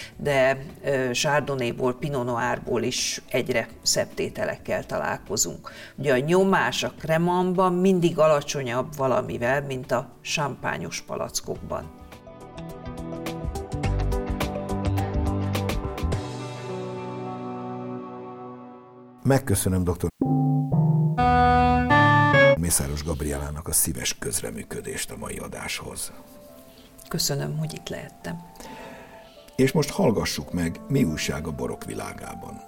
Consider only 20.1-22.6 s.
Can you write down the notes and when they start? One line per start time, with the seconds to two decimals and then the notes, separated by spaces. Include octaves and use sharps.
20.21 D3 C4
20.71 C3 D#3 F3
21.18 A#1 D#2 B3
21.90 A2 D3 D4
22.33 C#3 B3 C#4 C#5